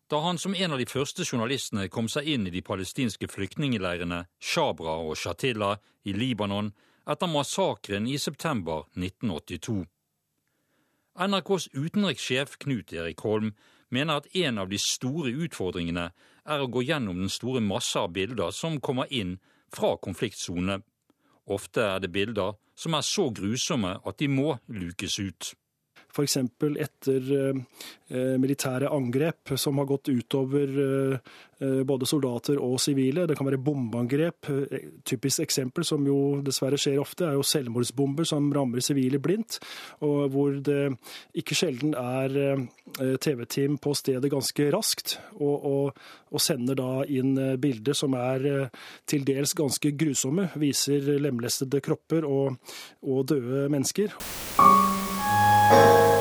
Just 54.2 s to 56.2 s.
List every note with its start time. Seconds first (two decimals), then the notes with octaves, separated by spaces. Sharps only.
54.59 G3 C#6 D6
55.23 G#2 G#5
55.70 D#2 A3 C4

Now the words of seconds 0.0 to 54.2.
da han som en av de første journalistene kom seg inn i de palestinske flyktningleirene Shabra og Shatila i Libanon etter massakren i september 1982. NRKs utenrikssjef Knut Erik Holm mener at en av de store utfordringene er å gå gjennom den store masse av bilder som kommer inn fra konfliktsonene. Ofte er det bilder som er så grusomme at de må lukes ut. F.eks. etter militære angrep som har gått utover både soldater og sivile. Det kan være bombeangrep. Typisk eksempel, som jo dessverre skjer ofte, er jo selvmordsbomber som rammer sivile blindt, og hvor det ikke sjelden er TV-team på stedet ganske raskt, og, og, og sender da inn bilder som er til dels ganske grusomme, viser lemlestede kropper og, og døde mennesker.